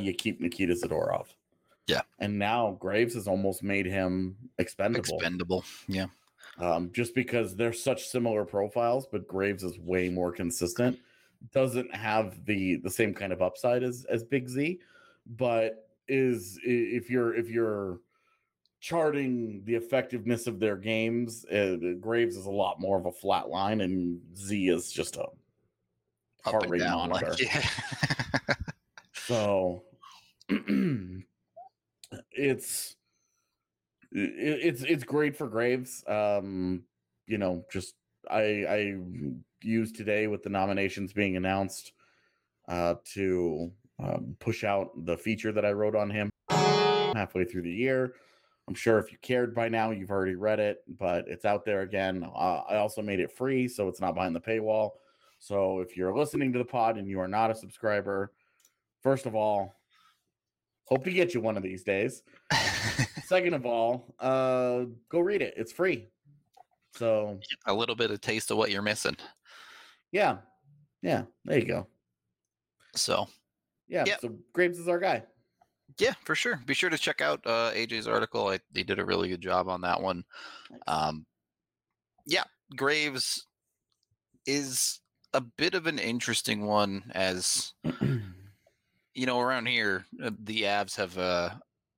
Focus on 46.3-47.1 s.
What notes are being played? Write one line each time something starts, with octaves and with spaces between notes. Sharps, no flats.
D3 F#3 G#3 G#4 F#5